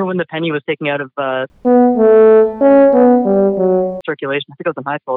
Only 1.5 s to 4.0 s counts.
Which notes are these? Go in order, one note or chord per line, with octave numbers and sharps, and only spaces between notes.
B3
A3
C#4
B3
G3
F#3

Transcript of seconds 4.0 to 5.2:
circulation. I think it was in high school